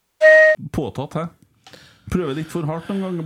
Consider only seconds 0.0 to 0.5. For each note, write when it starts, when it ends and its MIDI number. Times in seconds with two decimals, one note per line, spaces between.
0.22 0.52 75